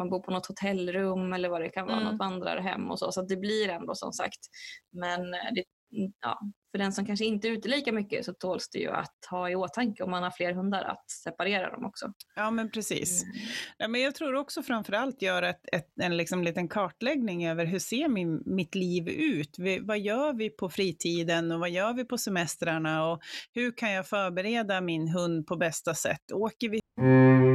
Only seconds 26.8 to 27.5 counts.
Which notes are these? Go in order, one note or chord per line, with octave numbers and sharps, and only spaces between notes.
C3